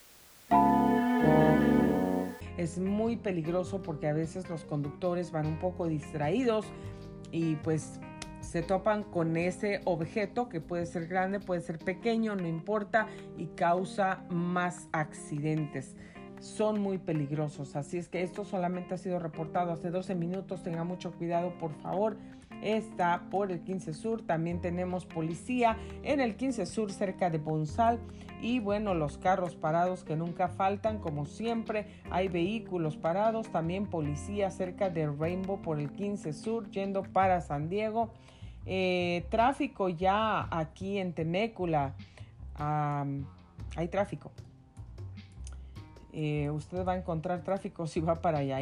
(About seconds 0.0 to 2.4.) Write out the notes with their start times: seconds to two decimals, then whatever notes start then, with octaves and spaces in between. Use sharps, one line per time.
0.51 C#2 B3 A4 F5 A5 B5
1.23 D2 D#3
1.72 F#2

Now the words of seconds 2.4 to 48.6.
Es muy peligroso porque a veces los conductores van un poco distraídos y pues se topan con ese objeto que puede ser grande, puede ser pequeño, no importa, y causa más accidentes. Son muy peligrosos, así es que esto solamente ha sido reportado hace 12 minutos, tenga mucho cuidado por favor. Está por el 15 Sur, también tenemos policía en el 15 Sur cerca de Bonsal y bueno, los carros parados que nunca faltan, como siempre, hay vehículos parados, también policía cerca de Rainbow por el 15 Sur yendo para San Diego. Eh, tráfico ya aquí en Temécula. hay tráfico. eh, usted va a encontrar tráfico si va para allá.